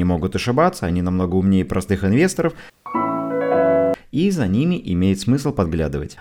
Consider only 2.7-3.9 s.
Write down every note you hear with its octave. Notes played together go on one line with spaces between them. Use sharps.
C#6
A2 E3 C#4 E4 B5 E6
B4
C#5
F#2 E3 C#4 B4 E5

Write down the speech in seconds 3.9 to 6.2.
и за ними имеет смысл подглядывать.